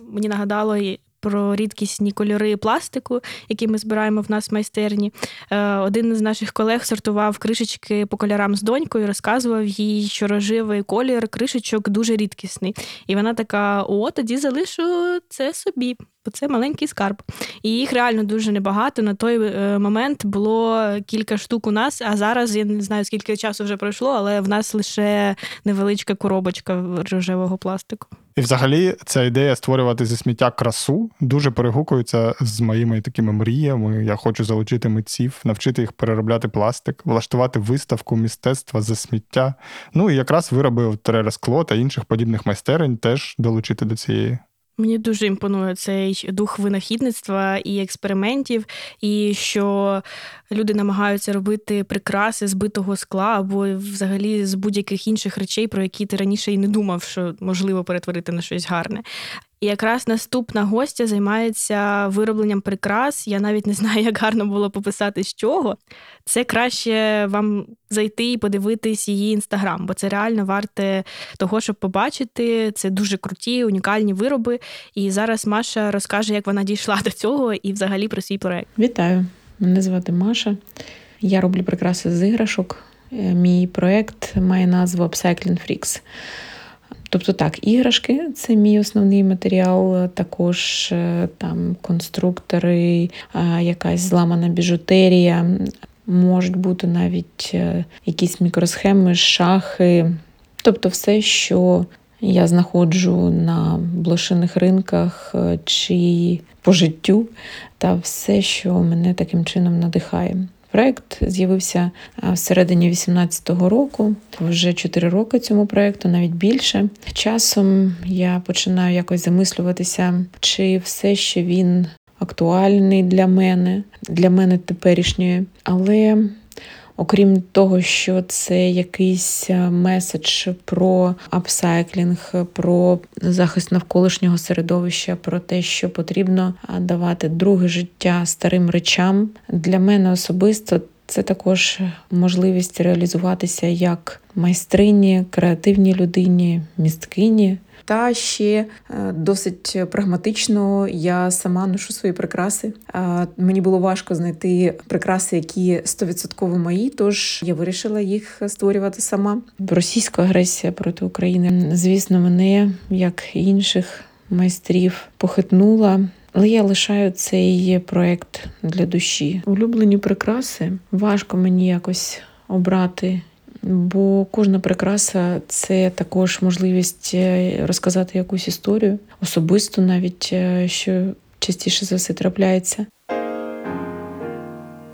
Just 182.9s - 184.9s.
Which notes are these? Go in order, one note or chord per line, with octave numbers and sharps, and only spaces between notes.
A#3 D#4 G#4 C5 F5
F#2 C#3 F3 G#3 C4
D#3 A#3 F4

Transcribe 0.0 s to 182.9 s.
мені нагадало про рідкісні кольори пластику, які ми збираємо в нас в майстерні. Е, один з наших колег сортував кришечки по кольорам з донькою, розказував їй, що рожевий колір кришечок дуже рідкісний. І вона така: о, тоді залишу це собі. Бо це маленький скарб. І їх реально дуже небагато. На той е, момент було кілька штук у нас, а зараз я не знаю, скільки часу вже пройшло, але в нас лише невеличка коробочка рожевого пластику. І, взагалі, ця ідея створювати зі сміття красу дуже перегукується з моїми такими мріями. Я хочу залучити митців, навчити їх переробляти пластик, влаштувати виставку мистецтва за сміття. Ну і якраз вироби скло та інших подібних майстерень теж долучити до цієї Мені дуже імпонує цей дух винахідництва і експериментів, і що люди намагаються робити прикраси з битого скла або взагалі з будь-яких інших речей, про які ти раніше і не думав, що можливо перетворити на щось гарне. І якраз наступна гостя займається виробленням прикрас. Я навіть не знаю, як гарно було пописати з чого. Це краще вам зайти і подивитись її інстаграм, бо це реально варте того, щоб побачити. Це дуже круті, унікальні вироби. І зараз Маша розкаже, як вона дійшла до цього і взагалі про свій проект. Вітаю! Мене звати Маша. Я роблю прикраси з іграшок. Е, мій проект має назву Upcycling Freaks. Тобто так, іграшки це мій основний матеріал, також е, там конструктори, якась зламана біжутерія, можуть бути навіть е, якісь мікросхеми, шахи, тобто все, що я знаходжу на блошиних ринках е, чи по життю, та все, що мене таким чином надихає. Проект з'явився всередині 18-го року. Вже 4 роки цьому проекту, навіть більше. Часом я починаю якось замислюватися, чи все ще він актуальний для мене, для мене теперішньої. Але Окрім того, що це якийсь е, меседж про апсайклінг, про захист навколишнього середовища, про те, що потрібно давати друге життя старим речам. Для мене особисто це також можливість реалізуватися як майстрині, креативній людині, місткині. Та ще е, досить прагматично я сама ношу свої прикраси. Мені було важко знайти прикраси, які стовідсотково мої, тож я вирішила їх створювати сама. Російська агресія проти України, звісно, мене як інших майстрів похитнула. Але я лишаю цей проект для душі. Улюблені прикраси важко мені якось обрати Бо кожна прикраса це також можливість е, розказати якусь історію, особисто навіть е, що. Частіше за все трапляється,